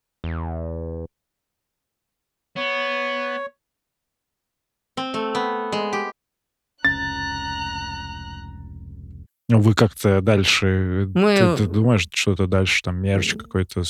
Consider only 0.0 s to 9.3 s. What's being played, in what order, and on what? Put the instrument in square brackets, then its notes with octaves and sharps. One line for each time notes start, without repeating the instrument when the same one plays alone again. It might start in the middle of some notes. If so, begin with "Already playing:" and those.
[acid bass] E2
[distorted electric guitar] B3 [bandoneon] C#5
[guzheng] C4
A3
B3
G#3
G4
[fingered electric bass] F1 C#2 C#4 [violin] A#5 F#6 [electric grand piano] A6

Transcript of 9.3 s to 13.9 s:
Вы как-то дальше... Мы... Ты, ты думаешь, что-то дальше, там, мерч какой-то?